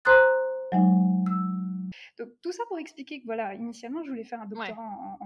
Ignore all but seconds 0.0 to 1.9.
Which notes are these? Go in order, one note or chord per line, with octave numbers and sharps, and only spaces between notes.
C5 A#5 C6 D#6 F#6 A6
F#3 G#3 D#4
E6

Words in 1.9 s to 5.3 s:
Donc tout ça pour expliquer que voilà, initialement, je voulais faire un doctorat en, en,